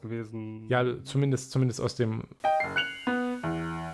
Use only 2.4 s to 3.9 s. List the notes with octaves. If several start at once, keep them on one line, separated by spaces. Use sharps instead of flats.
D#5 G5
F#1 C7
F#6 C#7 F7 F#7
B3
E2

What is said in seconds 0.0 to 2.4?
gewesen. Ja, zumindest, zumindest aus dem